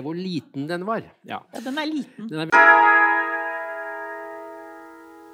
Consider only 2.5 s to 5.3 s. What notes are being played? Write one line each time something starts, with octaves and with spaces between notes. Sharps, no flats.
E4 G#4 A#4